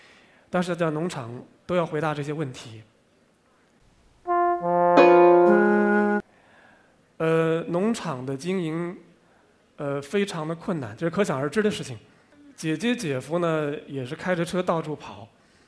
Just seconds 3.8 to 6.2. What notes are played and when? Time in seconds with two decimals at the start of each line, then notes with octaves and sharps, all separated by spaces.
4.28 F4
4.63 F3
4.97 F4 B4 C#5
5.46 G#3